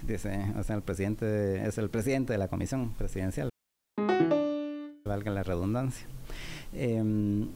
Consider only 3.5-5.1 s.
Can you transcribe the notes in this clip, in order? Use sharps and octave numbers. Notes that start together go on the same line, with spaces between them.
G#3
F#4
E3
D4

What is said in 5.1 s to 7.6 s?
valga la redundancia. Em,